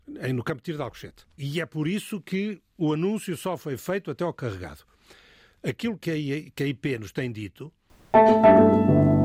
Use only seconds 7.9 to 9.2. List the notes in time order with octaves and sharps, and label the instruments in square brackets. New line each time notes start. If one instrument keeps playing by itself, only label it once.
[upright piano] A3 E5 A5
A3
G2 E5 A5
A3
A3
G1